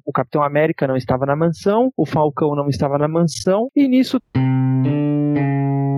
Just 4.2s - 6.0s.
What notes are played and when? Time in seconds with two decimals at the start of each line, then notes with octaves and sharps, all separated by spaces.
4.36 C3
4.85 D3
5.36 C#3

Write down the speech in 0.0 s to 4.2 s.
O Capitão América não estava na mansão, o Falcão não estava na mansão, e nisso